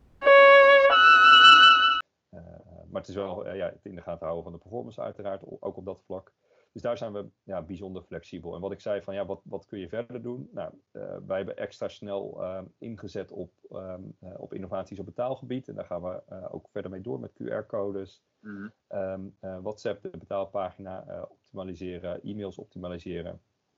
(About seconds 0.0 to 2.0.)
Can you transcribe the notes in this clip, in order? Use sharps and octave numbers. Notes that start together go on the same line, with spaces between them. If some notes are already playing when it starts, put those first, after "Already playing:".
C#5
E6 F#6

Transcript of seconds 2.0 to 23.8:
uh, maar het is wel uh, ja, het in de gaten houden van de performance uiteraard, ook op dat vlak. Dus daar zijn we ja, bijzonder flexibel. En wat ik zei van ja, wat, wat kun je verder doen? Nou, wij hebben extra snel ehm, ingezet op, um, op innovaties op betaalgebied. En daar gaan we ook verder mee door met QR-codes. Mm -hmm. WhatsApp, de betaalpagina optimaliseren, e-mails optimaliseren.